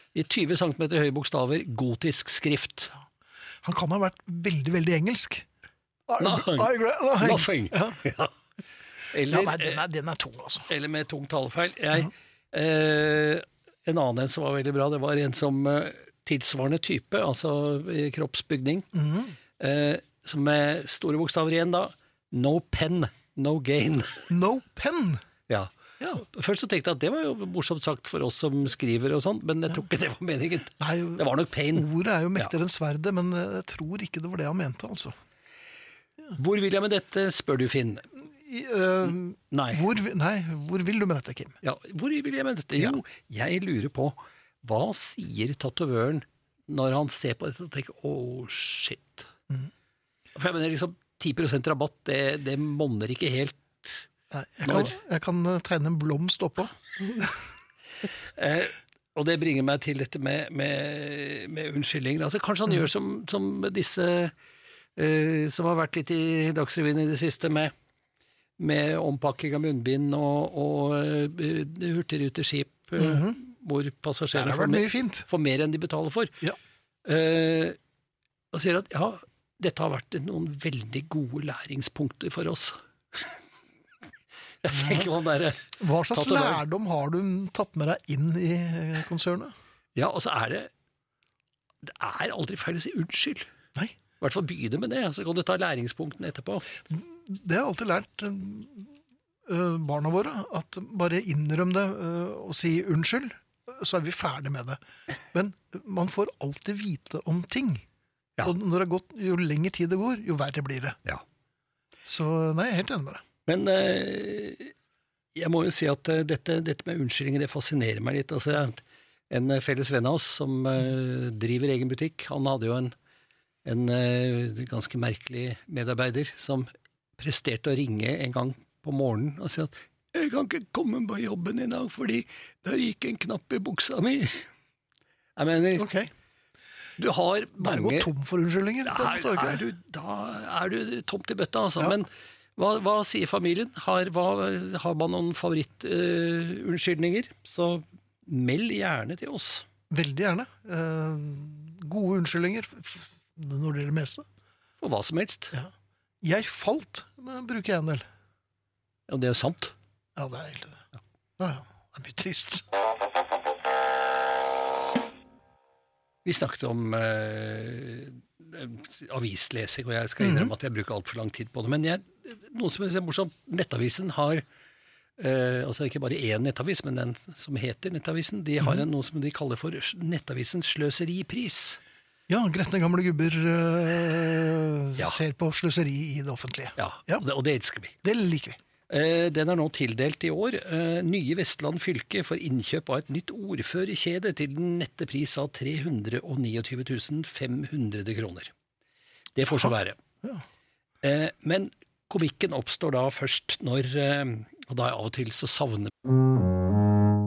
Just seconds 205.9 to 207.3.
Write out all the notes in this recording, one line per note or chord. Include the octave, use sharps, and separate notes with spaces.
C3
F#2
G#2